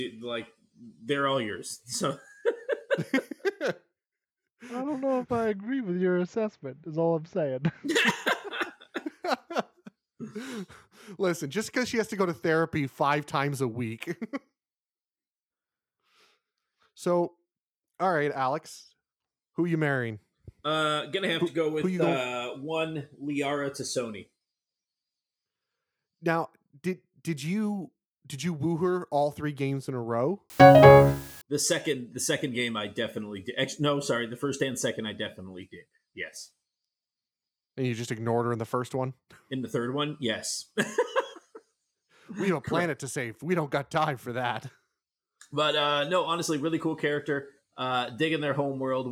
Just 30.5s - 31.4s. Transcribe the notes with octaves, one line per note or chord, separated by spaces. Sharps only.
C#3 C#5 F#5
D#5
C#2 G#4 C#5